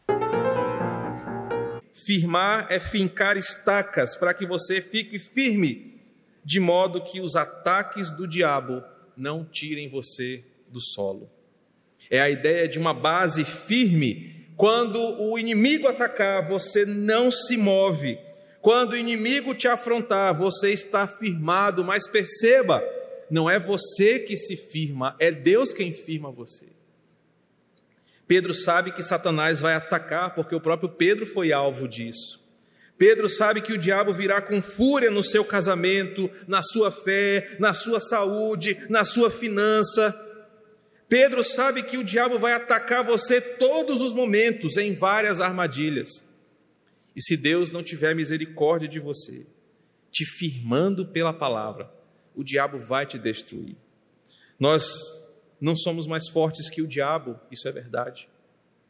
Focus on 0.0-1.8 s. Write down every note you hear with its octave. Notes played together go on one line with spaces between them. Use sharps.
B1 G#4
A4
A#2 F3 A#3 A#4
C5
B1 B4
A#2 F3 A#3
B1
A#2 G3
B1 A#4